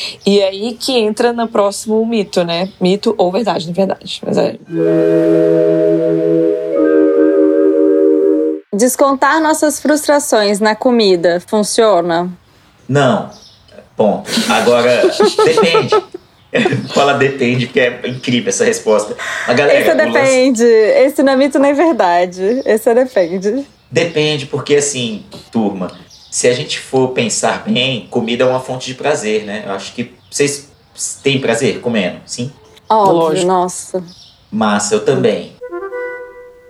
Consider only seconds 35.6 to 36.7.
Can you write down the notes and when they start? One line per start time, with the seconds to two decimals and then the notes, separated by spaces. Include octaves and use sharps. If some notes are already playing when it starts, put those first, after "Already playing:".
35.61 B4
35.71 F4
35.81 G4
35.91 B4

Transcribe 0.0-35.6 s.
E aí que entra no próximo mito, né? Mito ou verdade, na verdade. Mas é. Descontar nossas frustrações na comida funciona? Não. Ponto. Agora, depende. Fala depende, porque é incrível essa resposta. A galera, Esse depende. Lance... Esse não é mito nem verdade. Esse depende. Depende, porque assim, turma, se a gente for pensar bem, comida é uma fonte de prazer, né? Eu acho que vocês têm prazer comendo, sim? Óbvio, Lógico. nossa. Massa, eu também.